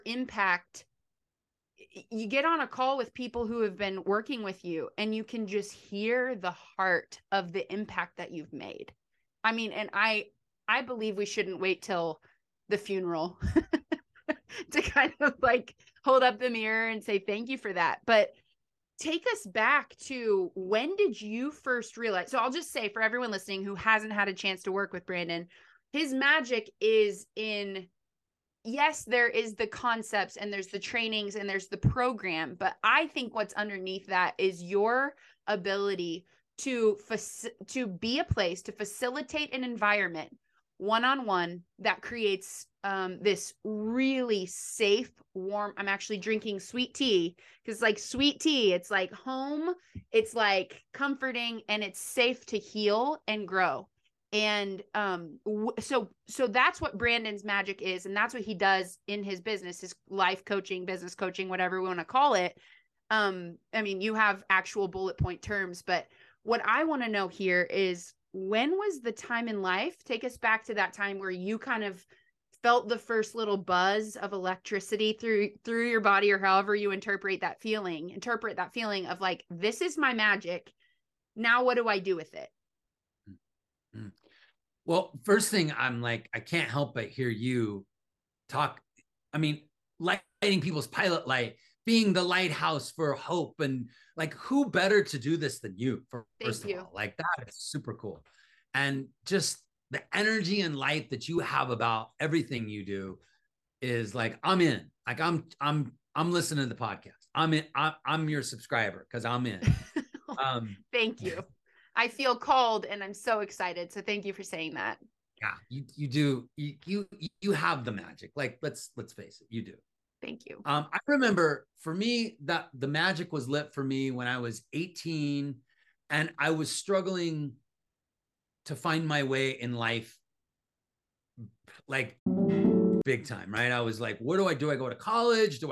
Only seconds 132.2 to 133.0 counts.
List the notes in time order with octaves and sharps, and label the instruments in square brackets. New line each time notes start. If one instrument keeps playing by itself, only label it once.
[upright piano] F#3
A2 E3 G3
F#3 A3